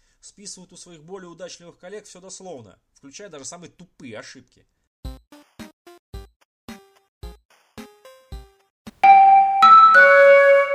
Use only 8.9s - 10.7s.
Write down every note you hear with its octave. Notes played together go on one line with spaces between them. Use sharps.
G5
E6
C#5 F#6